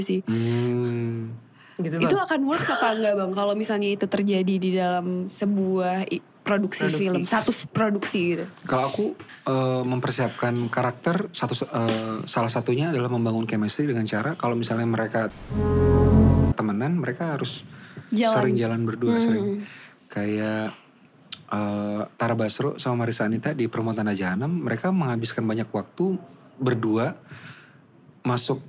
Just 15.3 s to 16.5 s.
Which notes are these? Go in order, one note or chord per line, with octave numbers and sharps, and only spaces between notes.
F1 F2 C#3 G#3
A3